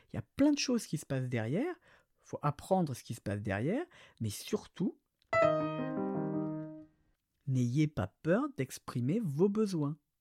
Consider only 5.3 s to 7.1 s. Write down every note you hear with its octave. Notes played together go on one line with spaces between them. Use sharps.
E5
D#3 D#5
D#4
C4
G3
D#3
D#4